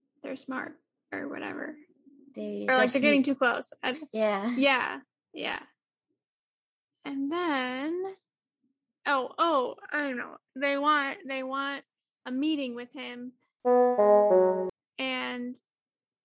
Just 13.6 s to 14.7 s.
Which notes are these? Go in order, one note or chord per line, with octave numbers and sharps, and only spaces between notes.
B3
G#3
F#3